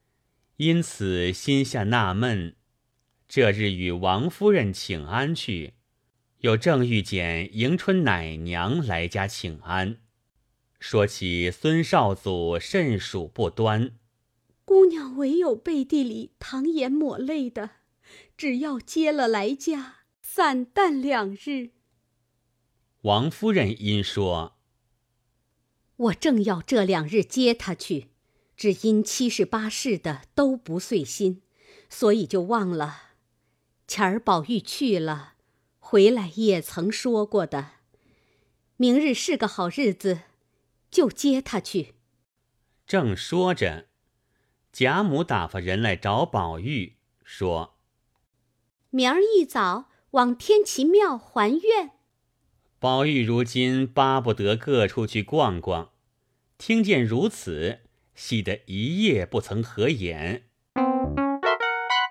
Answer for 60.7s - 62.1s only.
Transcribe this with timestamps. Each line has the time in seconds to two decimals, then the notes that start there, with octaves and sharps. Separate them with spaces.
60.76 B3 C4
61.04 D2
61.17 C#4
61.43 F#4 A4 A#4 E5 C6
61.60 A#4 F#5
61.90 F#5 B5 C6 F#6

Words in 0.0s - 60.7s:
因此心下纳闷，这日与王夫人请安去，又正遇见迎春奶娘来家请安。说起孙少祖甚属不端，姑娘唯有背地里淌眼抹泪的，只要接了来家，散淡两日。王夫人因说：“我正要这两日接他去，只因七十八事的都不遂心，所以就忘了。前儿宝玉去了，回来也曾说过的。明日是个好日子，就接他去。正说着，贾母打发人来找宝玉，说：“明儿一早往天齐庙还愿。”宝玉如今巴不得各处去逛逛，听见如此，喜得一夜不曾合眼，